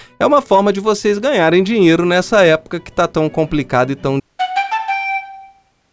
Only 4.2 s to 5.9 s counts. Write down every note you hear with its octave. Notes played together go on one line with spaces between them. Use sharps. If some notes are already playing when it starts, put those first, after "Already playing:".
F#5
G5
A5
G5